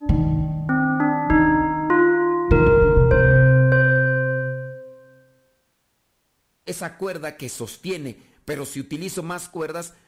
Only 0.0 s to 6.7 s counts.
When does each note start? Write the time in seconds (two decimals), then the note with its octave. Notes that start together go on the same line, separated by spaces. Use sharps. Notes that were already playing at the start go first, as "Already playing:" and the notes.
Already playing: D4
0.09 D#3
0.69 C4
1.00 D4
1.30 D#3 D#4
1.90 F4
2.51 D#3 A#4
2.66 D#3
2.82 D3
2.97 C3
3.11 C3 C5
3.72 C5